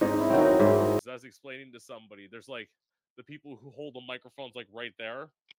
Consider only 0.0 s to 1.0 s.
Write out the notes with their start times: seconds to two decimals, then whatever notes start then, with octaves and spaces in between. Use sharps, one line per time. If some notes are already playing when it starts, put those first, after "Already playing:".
0.01 G#2 C4 D#4
0.20 C#4 E4
0.30 D#3 F#3 C4
0.40 D#4 F#4
0.59 G#2 E4 G#4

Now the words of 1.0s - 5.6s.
As I was explaining to somebody, there's like the people who hold the microphones like right there.